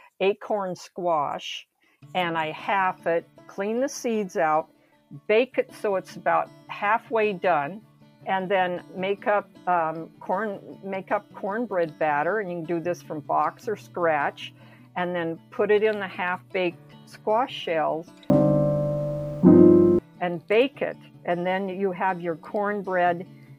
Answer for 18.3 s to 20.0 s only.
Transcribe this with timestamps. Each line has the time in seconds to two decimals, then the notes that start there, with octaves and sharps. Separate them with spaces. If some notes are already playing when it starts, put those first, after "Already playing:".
Already playing: D3 G3 C4 D#4
19.43 G2 F3 C4 D#4